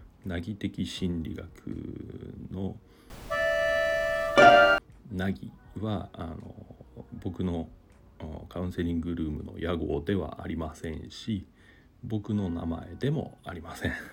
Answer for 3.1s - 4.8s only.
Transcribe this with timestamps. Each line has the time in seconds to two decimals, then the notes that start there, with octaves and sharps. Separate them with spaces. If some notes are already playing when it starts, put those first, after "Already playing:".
3.31 D5 E5
4.38 D#4 G4 D5 E5 F5 F6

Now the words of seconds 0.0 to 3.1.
なぎ的心理学の